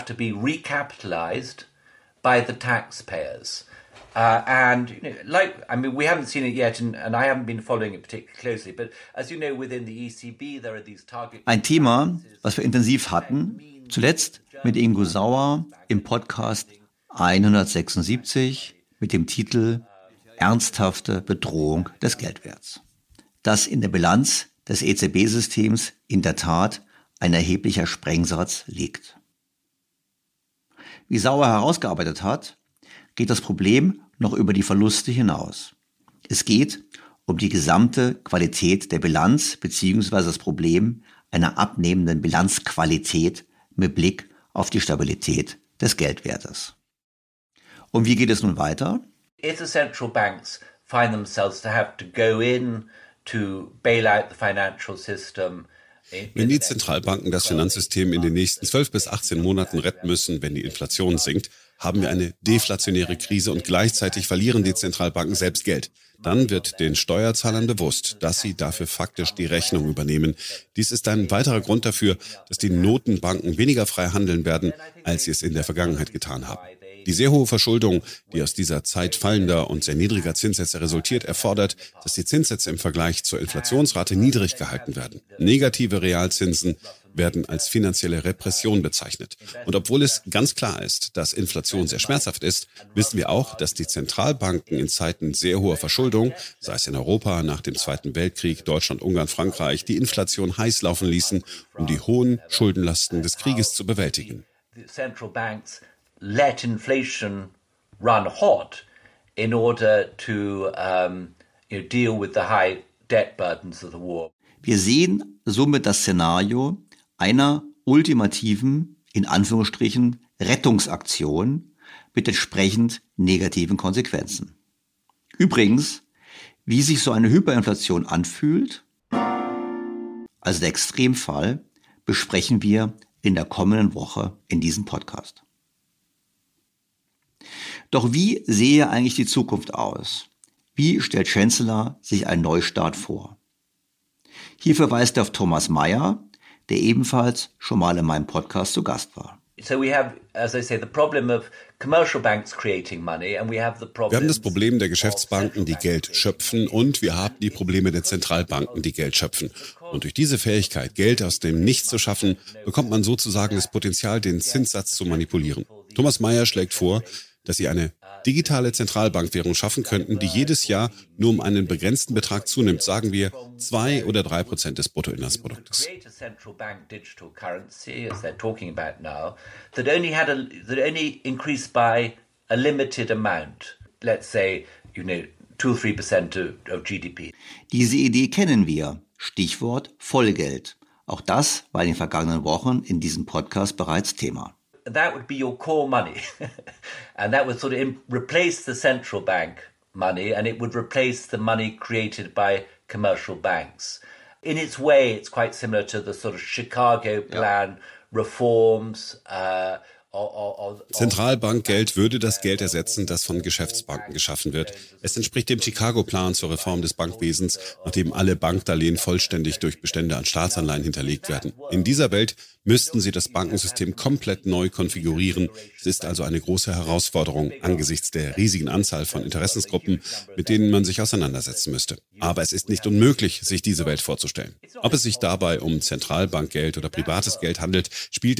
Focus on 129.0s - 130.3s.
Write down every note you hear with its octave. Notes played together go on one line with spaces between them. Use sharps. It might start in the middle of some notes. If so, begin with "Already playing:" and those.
A#3 C4 D4 F4 F#5 A#5